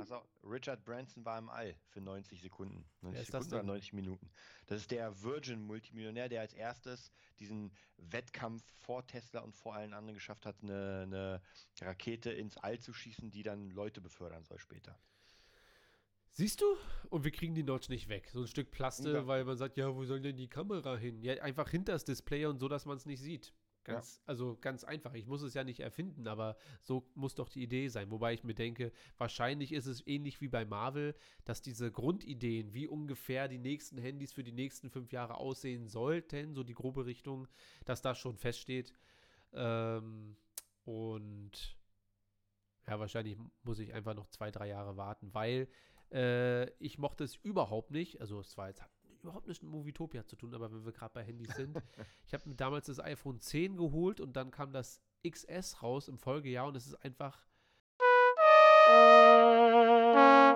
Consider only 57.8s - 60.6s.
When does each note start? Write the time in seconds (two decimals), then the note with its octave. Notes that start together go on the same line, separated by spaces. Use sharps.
58.01 B4
58.39 D5 D#5 A5
58.90 A#3
60.14 C#4